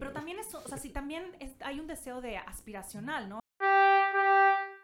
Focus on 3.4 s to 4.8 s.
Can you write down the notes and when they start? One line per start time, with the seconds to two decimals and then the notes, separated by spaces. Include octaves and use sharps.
3.62 G4
4.14 G4